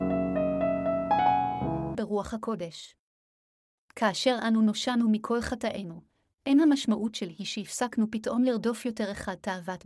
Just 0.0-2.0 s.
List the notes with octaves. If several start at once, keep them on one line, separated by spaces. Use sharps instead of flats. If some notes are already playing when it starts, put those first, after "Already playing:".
Already playing: D#2 C#3 F#3 E5
E5
D#5
E5
E5
G#5
F#5
G#5
C#2 C#3 E3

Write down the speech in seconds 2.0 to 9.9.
ברוח הקודש. כאשר אנו נושענו מכל חטאינו, אין המשמעות של היא שהפסקנו פתאום לרדוף יותר אחד תאוות